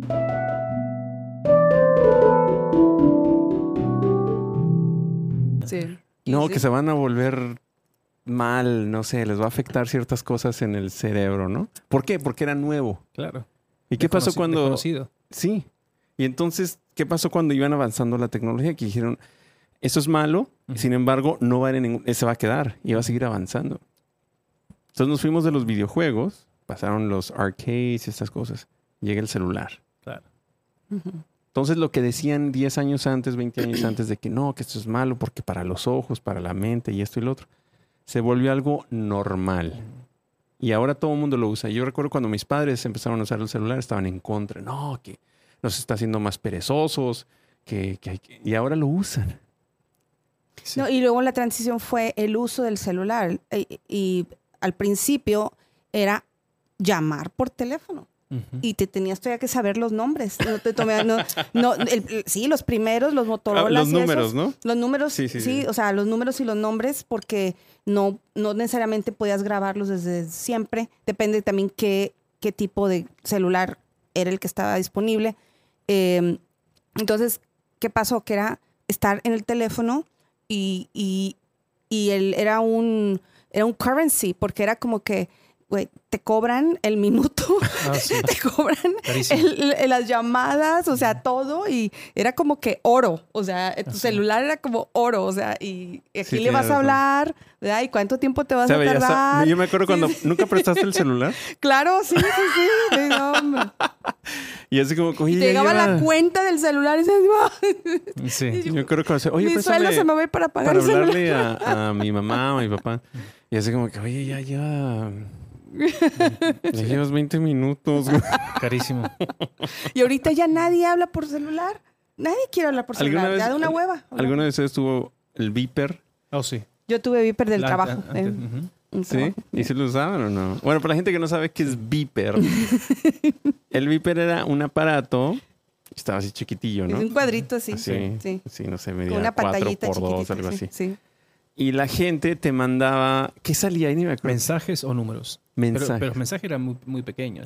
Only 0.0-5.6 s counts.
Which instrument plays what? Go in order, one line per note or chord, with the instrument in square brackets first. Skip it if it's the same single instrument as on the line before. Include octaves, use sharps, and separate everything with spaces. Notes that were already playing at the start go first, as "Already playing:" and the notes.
Already playing: [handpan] B2 A3 C4
E5
F#5
E5
B2 G3 B3
E3 B3 D5
C5
B4
A4
B4
E3 B3 A4
F#4
E4
D3 G3 C4 D4
E4
F#4
B2 G3 C4 F#4
G4
A4
C3 E3 G3
B2 A3 C4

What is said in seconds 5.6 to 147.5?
Sí. No, Sí. que se van a volver mal, no sé, les va a afectar ciertas cosas en el cerebro, ¿no? ¿Por qué? Porque era nuevo. Claro. ¿Y qué pasó cuando... desconocido. Sí. Y entonces, ¿qué pasó cuando iban avanzando la tecnología? Que dijeron, eso es malo, sin embargo, no va a ir en ningún, eh, se va a quedar y va a seguir avanzando. Entonces nos fuimos de los videojuegos, pasaron los arcades y estas cosas. Llega el celular. Claro. Ujú. Entonces lo que decían 10 años antes, 20 años antes de que no, que esto es malo porque para los ojos, para la mente y esto y lo otro, se volvió algo normal. Y ahora todo el mundo lo usa. Yo recuerdo cuando mis padres empezaron a usar el celular, estaban en contra. No, que nos está haciendo más perezosos, que, que hay que- Y ahora lo usan. Sí. No, y luego la transición fue el uso del celular. Y, y al principio era llamar por teléfono. Y te tenías todavía que saber los nombres. No te tomé- no, no, el- sí, los primeros, los Motorola. Ah, los números, ¿no? Los números, Sí, sí, sí, sí. o sea, los números y los nombres, porque no, no necesariamente podías grabarlos desde siempre. Depende también qué, qué tipo de celular era el que estaba disponible. Eh, entonces, ¿qué pasó? Que era estar en el teléfono y, y y él era un, era un currency, porque era como que, güey, te cobran el minuto, Ah, sí. te cobran el- el- las llamadas, o sea, todo, y era como que oro, o sea, tu Así. celular era como oro, o sea, y aquí Sí, le vas a hablar, ¿verdad? ¿Y cuánto tiempo te vas a tardar? yo me acuerdo cuando sí. nunca prestaste el celular Claro, sí, sí, sí. Y así como, oye, ya llegaba lleva- la cuenta del celular y "Ah, Sí. Yo acuerdo cuando, oye, mi sueldo se me va a ir para pagar para el celular. hablarle a, a mi mamá o a mi papá. Y así como que, oye, ya lleva... Ya llevas 20 minutos. güey. Carísimo. Y ahorita ya nadie habla por celular. Nadie quiere hablar por ¿Alguna celular. vez- ya de una hueva. ¿Alguna vez ustedes tuvo el beeper? Oh, sí. Yo tuve Viper del La- trabajo. eh, ¿Sí? trabajo. ¿Y si lo usaban o no? Bueno, para la gente que no sabe qué es beeper. el beeper era un aparato estaba así chiquitillo, ¿no? Es un cuadrito así. Así, Sí. sí, no sé, Con medía una 4 pantallita por 2, chiquitita. algo sí, así. sí. Y la gente te mandaba... ¿Qué salía ahí? Ni me acuerdo. ¿Mensajes o números? Mensajes. Pero, pero los mensajes eran muy, muy pequeños.